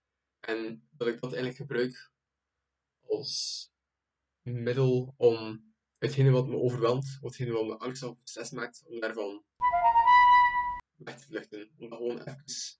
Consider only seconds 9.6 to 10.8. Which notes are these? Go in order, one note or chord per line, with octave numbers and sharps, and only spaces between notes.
B5
F5
A#5
A#5
B5